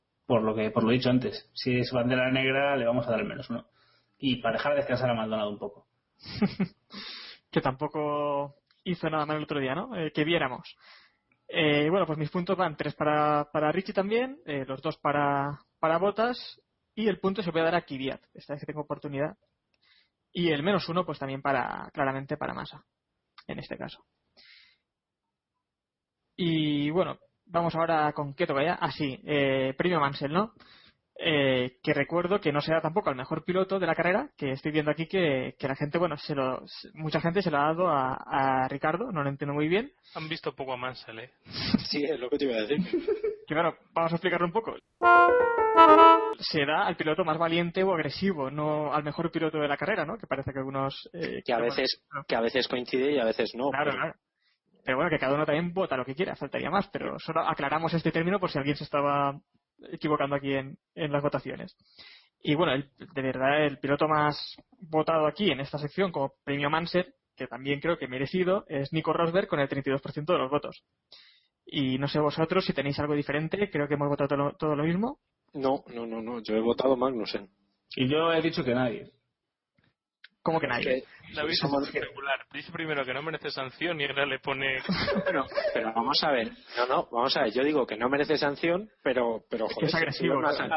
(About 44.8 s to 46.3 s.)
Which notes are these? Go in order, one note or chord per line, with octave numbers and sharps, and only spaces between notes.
F4 A#4
B4
B4
A#4
A4
E4 A4
D#4 G#4
E4 A4